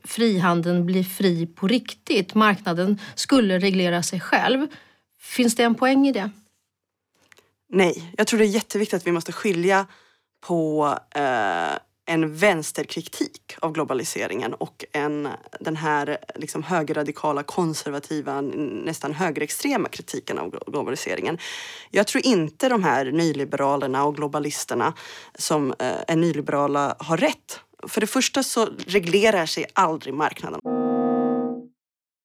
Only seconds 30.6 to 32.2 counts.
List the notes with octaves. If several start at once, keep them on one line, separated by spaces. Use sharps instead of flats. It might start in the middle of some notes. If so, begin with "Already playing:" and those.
D#3 F3 A#3 B3